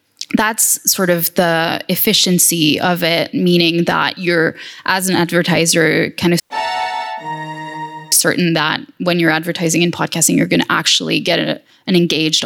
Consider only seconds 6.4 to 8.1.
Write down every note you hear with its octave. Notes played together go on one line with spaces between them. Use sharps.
E5 F#5 A5 A#5 E6
D#3 A#5